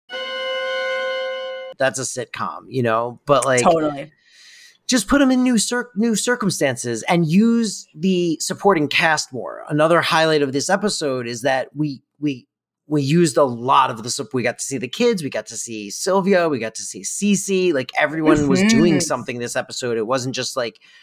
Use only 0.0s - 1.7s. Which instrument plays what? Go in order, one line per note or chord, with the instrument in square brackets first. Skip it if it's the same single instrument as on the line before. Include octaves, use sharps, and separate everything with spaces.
[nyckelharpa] C5 F#5